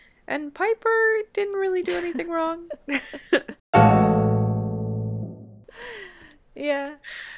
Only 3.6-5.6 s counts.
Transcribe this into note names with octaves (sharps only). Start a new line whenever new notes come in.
A1 G#3 F#4 A4 F5